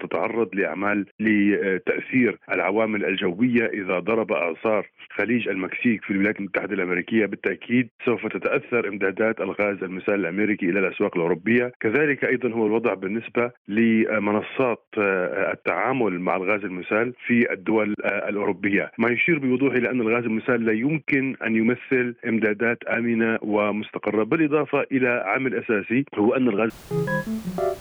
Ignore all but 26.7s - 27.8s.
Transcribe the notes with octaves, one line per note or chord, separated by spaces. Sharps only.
C#3 E3 G#4
D#3 G3 C5 B5 G#6
A3
F3 F#3
F#4 G4 D5 E5 F5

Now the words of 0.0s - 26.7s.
تتعرض لأعمال لتأثير العوامل الجوية إذا ضرب اعصار خليج المكسيك في الولايات المتحدة الأمريكية بالتأكيد سوف تتأثر امدادات الغاز المسال الأمريكي إلى الأسواق الأوروبية، كذلك أيضا هو الوضع بالنسبة لمنصات آه، التعامل مع الغاز المسال في الدول آه، الأوروبية، ما يشير بوضوح إلى أن الغاز المسال لا يمكن أن يمثل إمدادات آمنة ومستقرة، بالإضافة إلى عامل أساسي هو أن الغاز